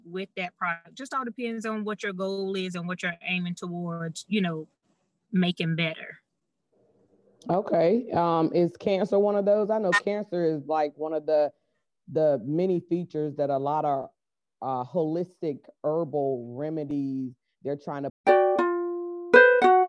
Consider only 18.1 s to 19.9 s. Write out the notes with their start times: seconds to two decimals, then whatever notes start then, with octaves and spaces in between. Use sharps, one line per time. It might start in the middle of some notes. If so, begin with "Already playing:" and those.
18.27 F#4 D5 G5
18.58 F4
19.33 B4 C5
19.62 F#4 F#5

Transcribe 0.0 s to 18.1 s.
with that product. Just all depends on what your goal is and what you're aiming towards, you know, making better. Okay. Um, is cancer one of those? I know cancer is like one of the the many features that a lot of uh, holistic herbal remedies they're trying to